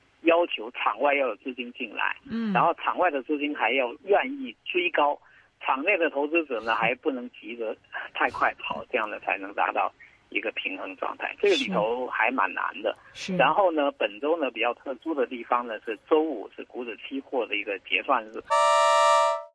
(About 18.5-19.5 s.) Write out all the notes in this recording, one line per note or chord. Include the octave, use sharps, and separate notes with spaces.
D5 E5 A#5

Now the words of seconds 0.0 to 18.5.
要求场外要有资金进来，嗯，然后场外的资金还要愿意追高，场内的投资者呢还不能急着太快跑，这样的才能达到。一个平衡状态，这个里头还蛮难的。是。然后呢，本周呢比较特殊的地方呢是周五是股指期货的一个结算日。